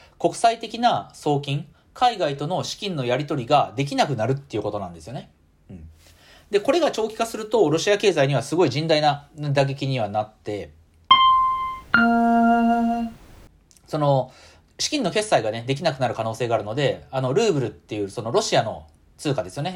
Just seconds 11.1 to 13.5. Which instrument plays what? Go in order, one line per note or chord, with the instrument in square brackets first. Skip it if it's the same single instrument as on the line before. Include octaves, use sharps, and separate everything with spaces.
[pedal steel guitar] C6
[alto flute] A#3 [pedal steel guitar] F6